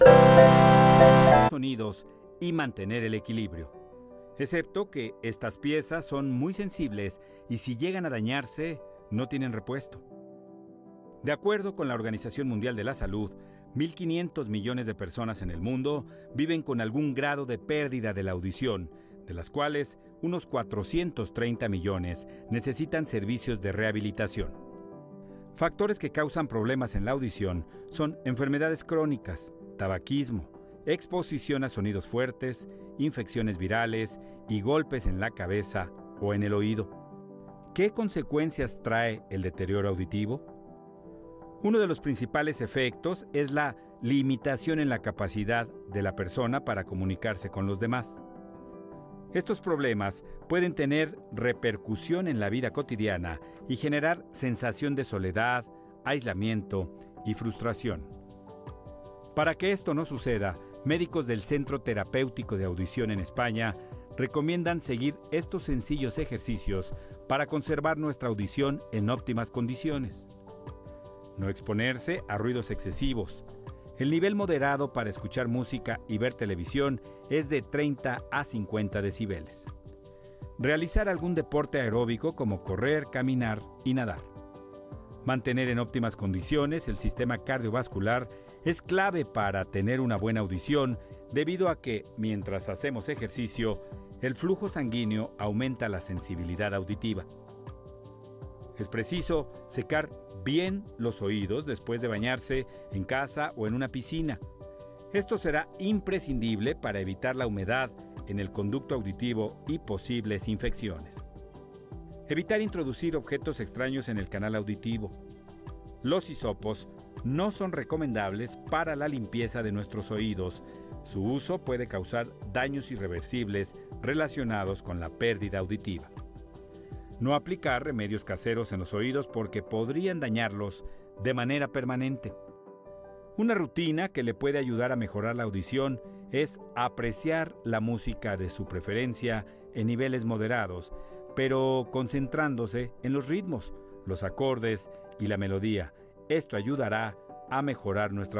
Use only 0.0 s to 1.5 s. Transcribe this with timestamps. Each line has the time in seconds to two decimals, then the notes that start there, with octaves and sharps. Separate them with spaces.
0.01 C5
0.06 C3 E3 G3 B4 D5
0.37 C5 E5
1.00 C5 E5
1.27 E5
1.32 B2 A3 E4 D5 F#5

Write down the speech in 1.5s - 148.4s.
sonidos y mantener el equilibrio. Excepto que estas piezas son muy sensibles y si llegan a dañarse, no tienen repuesto. De acuerdo con la Organización Mundial de la Salud, 1.500 millones de personas en el mundo viven con algún grado de pérdida de la audición, de las cuales unos 430 millones necesitan servicios de rehabilitación. Factores que causan problemas en la audición son enfermedades crónicas, tabaquismo, exposición a sonidos fuertes, infecciones virales y golpes en la cabeza o en el oído. ¿Qué consecuencias trae el deterioro auditivo? Uno de los principales efectos es la limitación en la capacidad de la persona para comunicarse con los demás. Estos problemas pueden tener repercusión en la vida cotidiana y generar sensación de soledad, aislamiento y frustración. Para que esto no suceda, médicos del Centro Terapéutico de Audición en España recomiendan seguir estos sencillos ejercicios para conservar nuestra audición en óptimas condiciones. No exponerse a ruidos excesivos, el nivel moderado para escuchar música y ver televisión es de 30 a 50 decibeles. Realizar algún deporte aeróbico como correr, caminar y nadar. Mantener en óptimas condiciones el sistema cardiovascular es clave para tener una buena audición debido a que mientras hacemos ejercicio, el flujo sanguíneo aumenta la sensibilidad auditiva. Es preciso secar bien los oídos después de bañarse en casa o en una piscina. Esto será imprescindible para evitar la humedad en el conducto auditivo y posibles infecciones. Evitar introducir objetos extraños en el canal auditivo. Los hisopos no son recomendables para la limpieza de nuestros oídos. Su uso puede causar daños irreversibles relacionados con la pérdida auditiva. No aplicar remedios caseros en los oídos porque podrían dañarlos de manera permanente. Una rutina que le puede ayudar a mejorar la audición es apreciar la música de su preferencia en niveles moderados, pero concentrándose en los ritmos, los acordes y la melodía. Esto ayudará a mejorar nuestra